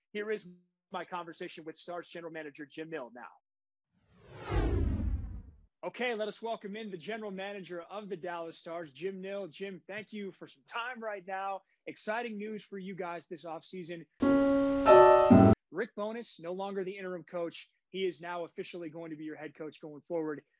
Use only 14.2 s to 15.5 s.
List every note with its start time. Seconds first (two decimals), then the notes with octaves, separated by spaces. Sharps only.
14.22 C#4
14.86 F#4 D5 D#5 A5 E6
15.30 F#2 A2 G3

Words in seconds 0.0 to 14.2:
Here is my conversation with Stars general manager Jim Nill now. Okay, let us welcome in the general manager of the Dallas Stars, Jim Nill. Jim, thank you for some time right now. Exciting news for you guys this offseason.